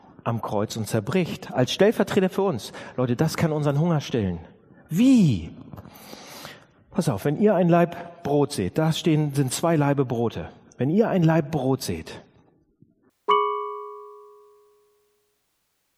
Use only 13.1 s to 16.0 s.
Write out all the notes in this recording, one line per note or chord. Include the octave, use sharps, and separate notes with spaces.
G#4 B5 C#6 D6 C#7 F#7